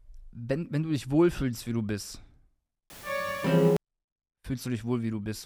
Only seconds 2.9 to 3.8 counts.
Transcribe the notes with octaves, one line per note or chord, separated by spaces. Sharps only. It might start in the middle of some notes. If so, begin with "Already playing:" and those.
C#5 D5
E3 F3 G3 C4 C#4 G#4 A#4 F#5